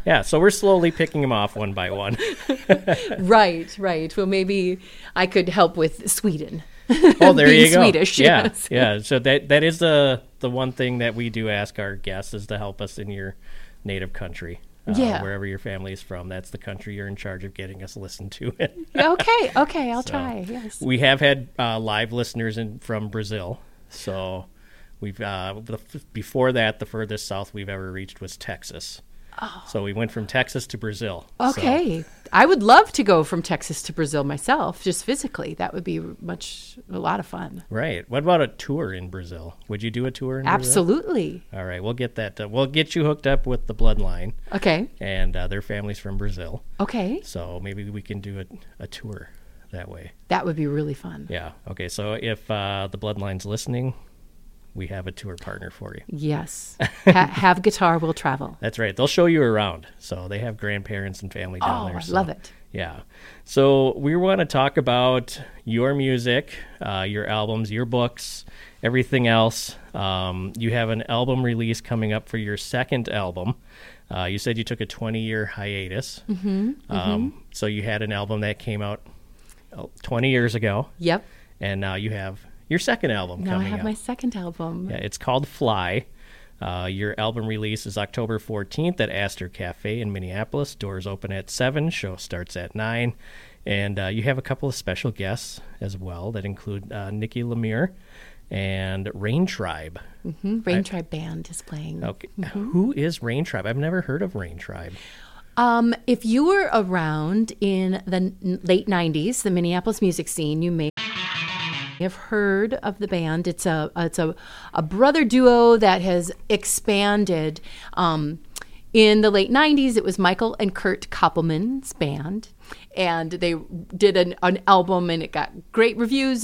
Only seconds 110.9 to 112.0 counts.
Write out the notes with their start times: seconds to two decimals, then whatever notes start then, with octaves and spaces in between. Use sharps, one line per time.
110.98 A3
111.16 F#3
111.35 E3
111.48 F#3
111.60 E3
111.73 C#3